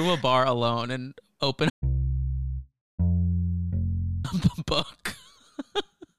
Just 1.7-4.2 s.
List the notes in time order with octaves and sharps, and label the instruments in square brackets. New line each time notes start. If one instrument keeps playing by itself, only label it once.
[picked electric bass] C2
F2
F1